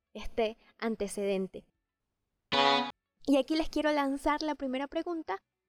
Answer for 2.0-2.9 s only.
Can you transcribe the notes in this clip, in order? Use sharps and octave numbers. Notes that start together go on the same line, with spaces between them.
C#3 B3 B4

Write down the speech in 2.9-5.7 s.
Y aquí les quiero lanzar la primera pregunta,